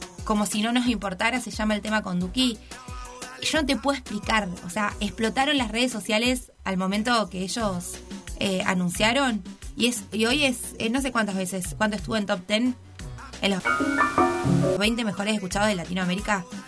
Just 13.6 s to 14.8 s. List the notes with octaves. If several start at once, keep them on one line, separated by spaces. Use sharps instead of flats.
D#6 F6 F#6 C#7
C#4 D#4
D6 A6
F4 F#5 A#5 D6
C#2 F3
F#4 C#5 D5 E5